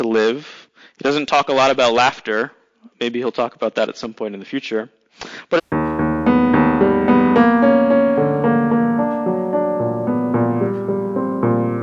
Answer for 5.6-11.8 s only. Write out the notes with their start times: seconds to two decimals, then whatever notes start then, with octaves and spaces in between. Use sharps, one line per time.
5.72 D#2
5.99 D#2
6.26 B3
6.54 D#2
6.81 G3
7.08 B3
7.36 A#3
7.62 C#4
7.90 C#4
8.17 D3
8.44 A#3
8.71 A#3
8.98 D4
9.26 F#3
9.53 D4
9.80 A#2
10.07 B3
10.34 A#2
10.61 G3
10.88 G3
11.16 C4
11.43 A#2